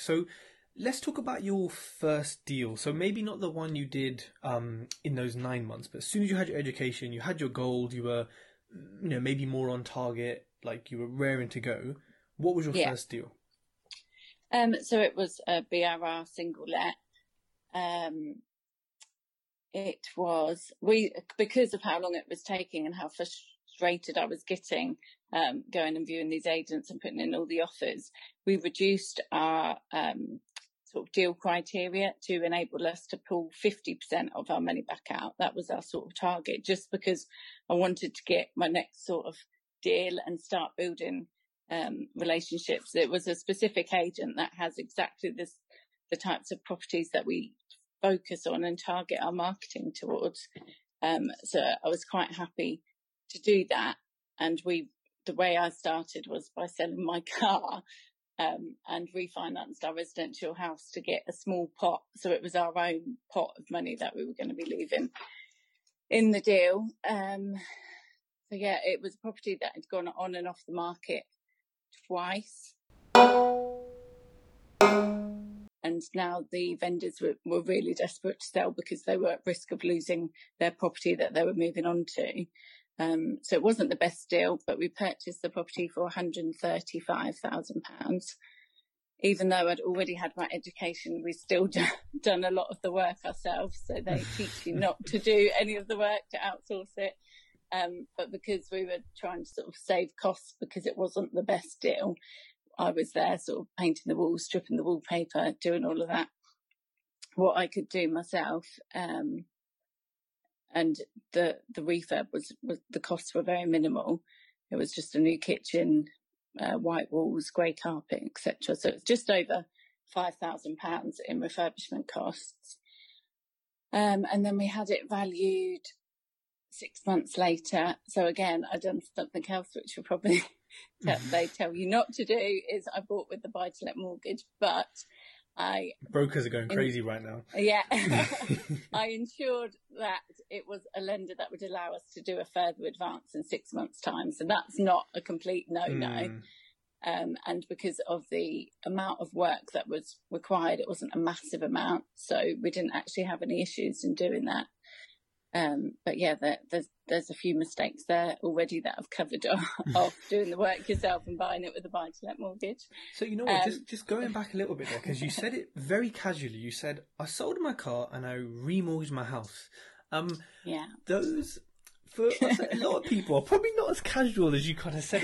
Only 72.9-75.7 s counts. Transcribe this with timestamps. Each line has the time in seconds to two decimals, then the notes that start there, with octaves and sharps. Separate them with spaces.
73.15 B3
74.81 G#3